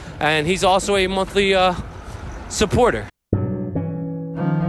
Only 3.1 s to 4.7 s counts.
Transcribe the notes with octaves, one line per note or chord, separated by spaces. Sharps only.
G2 B2 F#3
E3 C#4
D#3 F3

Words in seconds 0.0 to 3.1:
and he's also a monthly uh, supporter.